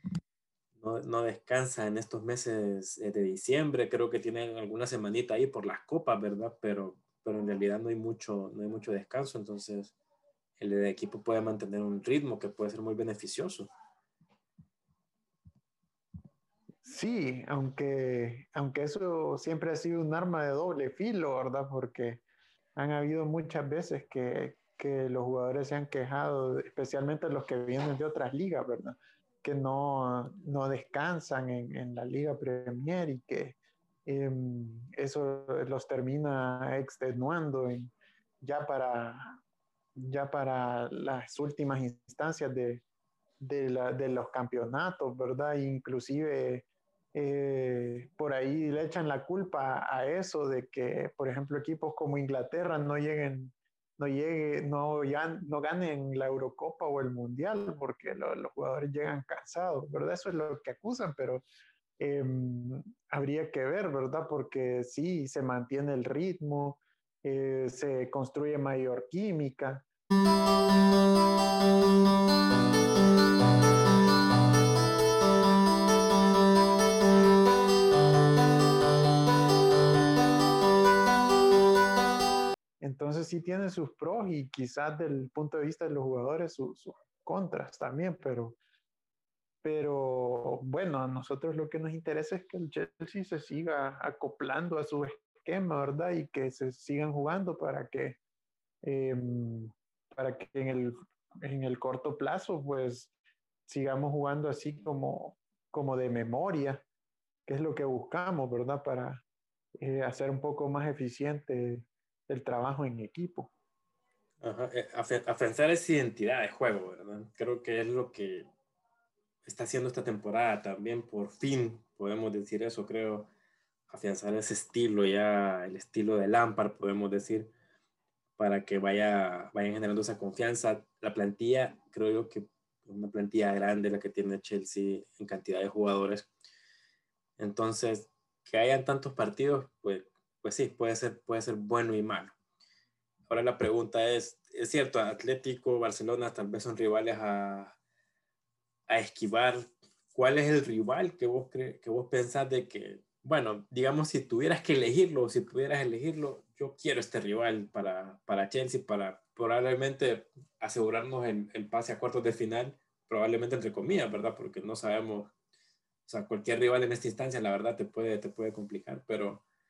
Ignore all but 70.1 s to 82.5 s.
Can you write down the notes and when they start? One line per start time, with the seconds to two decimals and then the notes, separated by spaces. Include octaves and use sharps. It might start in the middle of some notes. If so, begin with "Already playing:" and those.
Already playing: G3
70.25 E4
70.46 G4
70.69 G3
70.92 G3
71.15 E4
71.38 G4
71.60 G3
71.82 G3
72.05 G3
72.28 D4
72.51 B2
72.73 A4
72.96 G3
73.17 D4
73.40 B2
73.62 A4
73.85 G3
74.07 D4
74.30 B2
74.53 A4
74.75 E4
74.99 A4
75.21 G3
75.43 G3
75.66 E4
75.88 A4
76.10 G3
76.34 G3
76.55 E4
76.79 A4
77.01 G3
77.23 G3
77.46 B3
77.68 G4
77.91 D3
78.13 D3
78.37 B3
78.59 G4
78.81 D3
79.03 D3
79.27 B3
79.49 G4
79.71 D3
79.94 D3
80.17 B3
80.40 G4
80.62 G3
80.85 B4
81.06 B3
81.29 G4
81.52 G3
81.75 B4
81.97 B3
82.20 G4